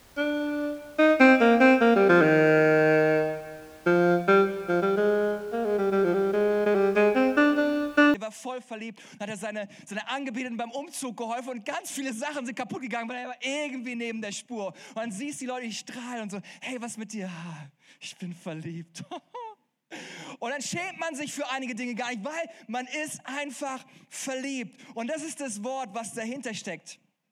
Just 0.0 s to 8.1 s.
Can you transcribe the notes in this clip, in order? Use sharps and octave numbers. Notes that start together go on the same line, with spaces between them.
D4
D#4
C4
A#3
C4
A#3
G3
F3
D#3
F3
G3
F3
G3
G#3
A#3
G#3
G3
G3
F3
G3
G#3
G#3
G3
G#3
C4
D4
D4
D4